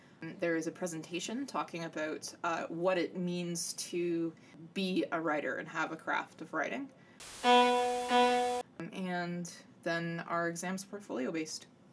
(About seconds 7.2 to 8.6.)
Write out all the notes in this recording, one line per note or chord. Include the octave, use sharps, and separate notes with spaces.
B3
B3